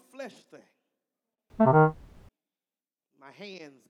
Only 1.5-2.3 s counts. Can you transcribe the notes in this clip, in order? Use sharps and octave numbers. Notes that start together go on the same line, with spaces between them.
A3
C3
D#3